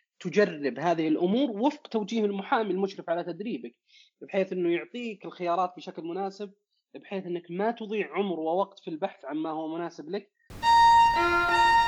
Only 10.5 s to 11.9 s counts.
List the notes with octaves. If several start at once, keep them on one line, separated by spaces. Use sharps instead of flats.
A#5
F4
A#5